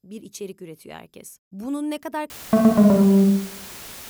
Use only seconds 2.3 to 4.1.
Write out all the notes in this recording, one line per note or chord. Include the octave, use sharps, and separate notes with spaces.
A3
A3
G#3
G3